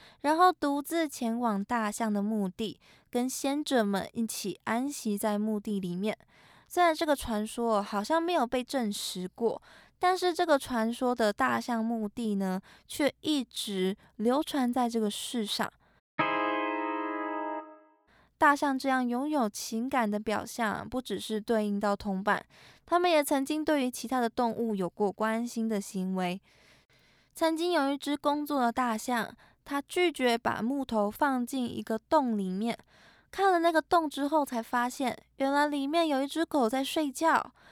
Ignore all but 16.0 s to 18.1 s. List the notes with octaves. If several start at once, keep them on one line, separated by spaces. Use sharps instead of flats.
D#4 E4 G#4 C5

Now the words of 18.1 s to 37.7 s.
大象这样拥有情感的表象，不只是对应到同伴，他们也曾经对于其他的动物有过关心的行为。曾经有一只工作的大象，它拒绝把木头放进一个洞里面。看了那个洞之后，才发现原来里面有一只狗在睡觉。